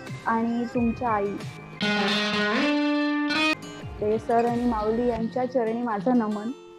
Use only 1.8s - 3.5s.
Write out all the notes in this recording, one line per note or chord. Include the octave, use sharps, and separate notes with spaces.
G#3
G3
G#3
G#3
D4
D4
D#4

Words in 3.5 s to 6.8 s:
ते सर आणि माऊली यांच्या चरणी माझं नमन.